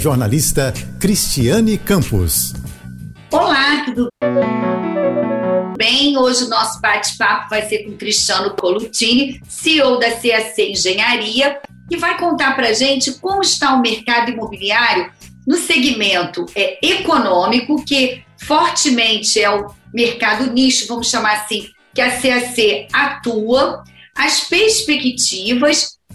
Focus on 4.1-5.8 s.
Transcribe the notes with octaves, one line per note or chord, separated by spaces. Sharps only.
B2 D5
C#5
A3
F#3 C#5
E4
D5
B2 C#5
D5
A3
C#5
F#3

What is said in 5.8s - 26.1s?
bem? Hoje o nosso bate-papo vai ser com Cristiano Colutini, CEO da CAC Engenharia, que vai contar para gente como está o mercado imobiliário no segmento é, econômico, que fortemente é o mercado nicho, vamos chamar assim, que a CAC atua, as perspectivas